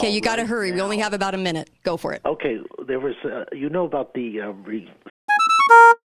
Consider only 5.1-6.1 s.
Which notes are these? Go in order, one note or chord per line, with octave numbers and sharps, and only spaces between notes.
G#5
E6
E6
C#6
A#4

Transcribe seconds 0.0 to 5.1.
Okay, you got to right hurry. We only have about a minute. Go for it. Okay, there was, uh, you know about the uh, re-